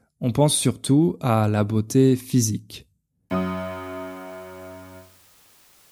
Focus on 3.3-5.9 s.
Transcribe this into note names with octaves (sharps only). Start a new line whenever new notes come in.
F#2 F#3 D#6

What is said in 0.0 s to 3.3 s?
on pense surtout à la beauté physique.